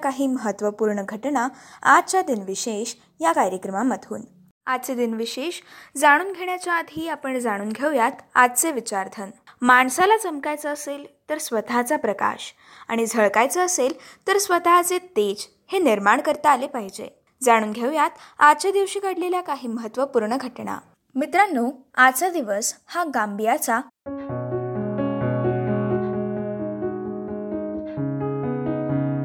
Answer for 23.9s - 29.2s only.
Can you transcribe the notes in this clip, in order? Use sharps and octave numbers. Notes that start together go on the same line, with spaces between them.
C#4
B2
F#4
G#3
C#4
B2
F#4
G#3
F#4
G#3
G#3
D#4
F#4
G#3
G#3
D#4
D#4
C#3
G#4
B3
D#4
C#3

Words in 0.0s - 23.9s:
काही महत्त्वपूर्ण घटना आजच्या दिनविशेष या कार्यक्रमामधून. आजचे दिनविशेष जाणून घेण्याच्या आधी आपण जाणून घेऊयात आजचे विचारधन. माणसाला चमकायचं असेल तर स्वतःचा प्रकाश आणि झळकायचं असेल तर स्वतःचे तेज हे निर्माण करता आले पाहिजे. जाणून घेऊयात आजच्या दिवशी घडलेल्या काही महत्त्वपूर्ण घटना. मित्रांनो आजचा दिवस हा गांबियाचा